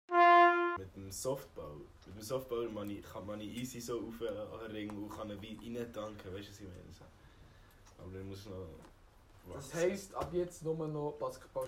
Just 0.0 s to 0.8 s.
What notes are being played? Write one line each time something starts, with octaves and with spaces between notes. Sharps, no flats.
F4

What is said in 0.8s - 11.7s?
mit dem Softball. Mit dem Softball man ich, kann man easy so auf äh, an den Ring und kann ihn wie rein tanken, weißt du, was ich meine? Aber ich muss noch. Das heisst, ab jetzt nur noch Basketball